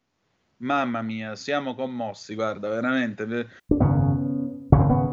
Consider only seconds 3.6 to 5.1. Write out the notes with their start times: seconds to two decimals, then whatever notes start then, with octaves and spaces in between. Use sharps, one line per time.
3.71 D4
3.80 G#1 F#2 C#3 B3 C#4
4.72 G#1 F#2 C#3 C#4
4.80 C4
4.90 B3 C#4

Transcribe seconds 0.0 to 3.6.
Mamma mia, siamo commossi, guarda, veramente.